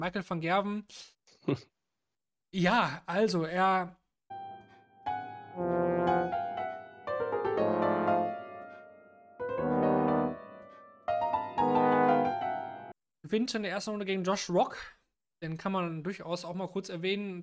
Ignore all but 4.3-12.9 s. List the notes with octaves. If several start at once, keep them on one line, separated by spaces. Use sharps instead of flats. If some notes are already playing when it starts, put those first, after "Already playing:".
Already playing: G5
F#5 G#5
E2 C3 F3
F#5 G#5
F5 G5
E5 F#5
C5 D5
A#4 C5
G#4 A#4
G4 A4
G#2 F3 A3 C#5 D#5
D5 E5
D#5 F5
B4
C5
D#2 D#3 G3 B3 B4 C#5
C#5 D#5
D5 E5
D#5 F5
A#5
A5 B5
D#3 G#3 B3 G#5 A#5
G5 A5
F#5 G#5
F5 G5
F5 G5
E5 F#5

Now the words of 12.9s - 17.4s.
gewinnt in der ersten Runde gegen Josh Rock. Den kann man durchaus auch mal kurz erwähnen.